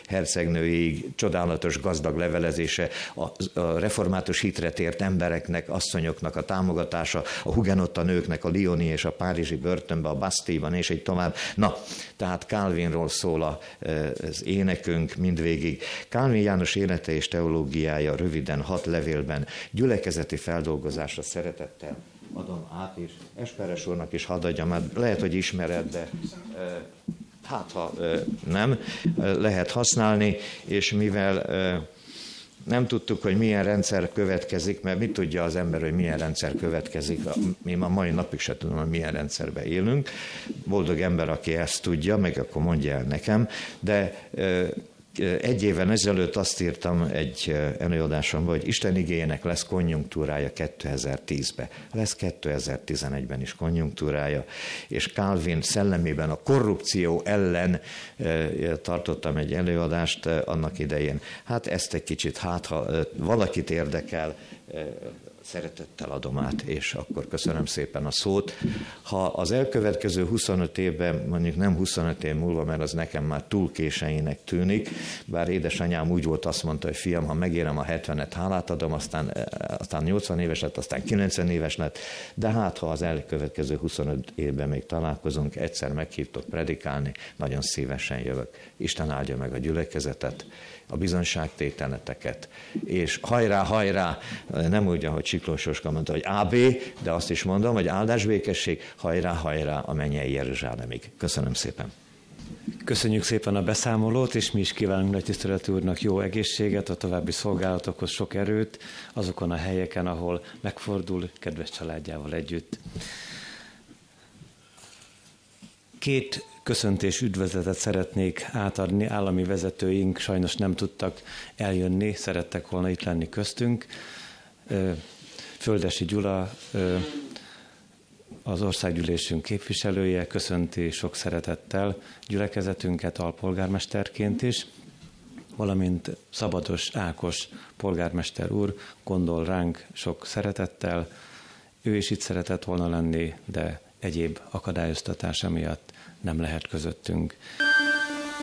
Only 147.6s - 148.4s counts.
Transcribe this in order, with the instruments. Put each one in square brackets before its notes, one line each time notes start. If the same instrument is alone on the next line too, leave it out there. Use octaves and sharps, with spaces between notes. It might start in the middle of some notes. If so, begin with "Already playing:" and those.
Already playing: [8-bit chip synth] D4 [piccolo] G6